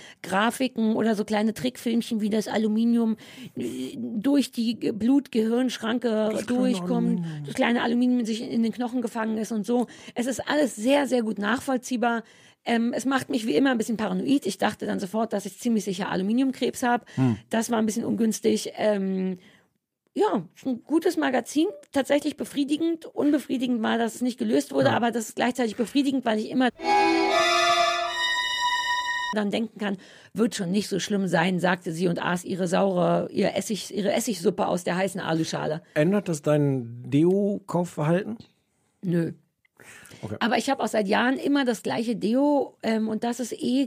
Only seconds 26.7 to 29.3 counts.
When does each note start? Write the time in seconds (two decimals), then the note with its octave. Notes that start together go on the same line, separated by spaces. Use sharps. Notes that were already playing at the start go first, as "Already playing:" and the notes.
26.81 B3 E4 G4 G#5 C#7
27.30 F4 E5 F5 D6 D#6 A6
28.04 B5 A#6